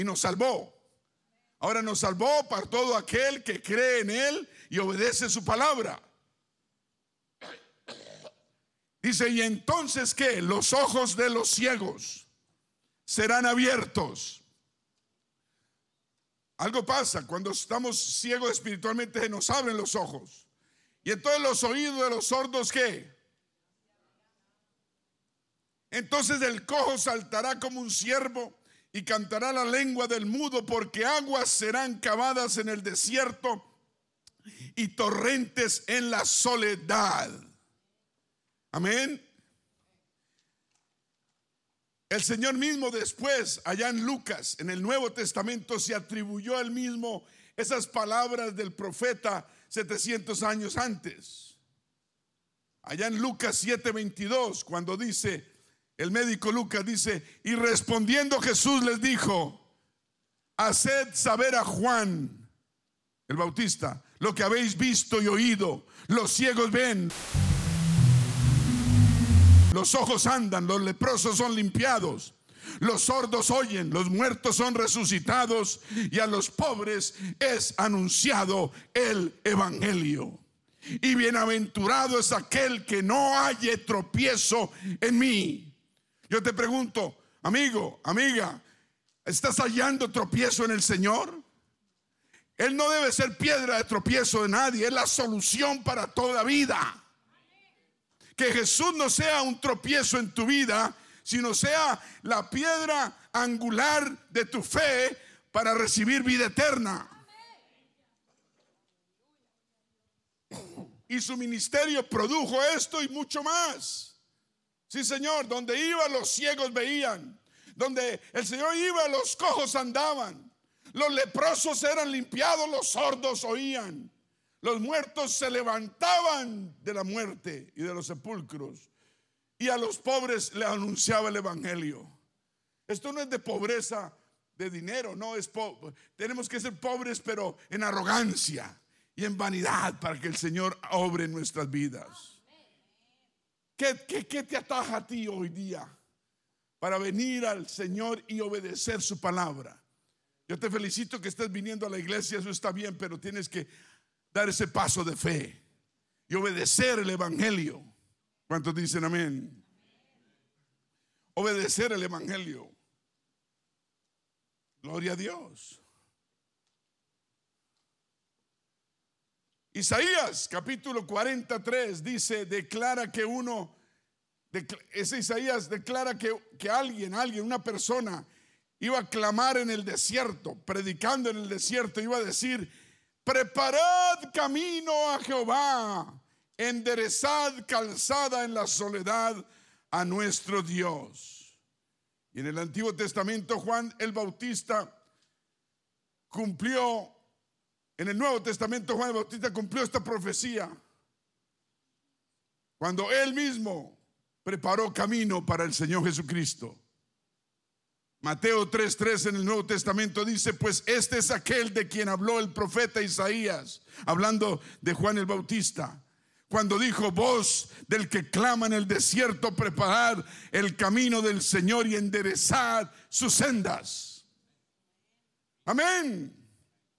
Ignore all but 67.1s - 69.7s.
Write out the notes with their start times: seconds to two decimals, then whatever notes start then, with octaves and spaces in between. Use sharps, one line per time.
67.34 F#1
67.50 E3
67.97 B2
68.43 D2
68.68 B3
68.85 G#1
69.06 A#3
69.30 F2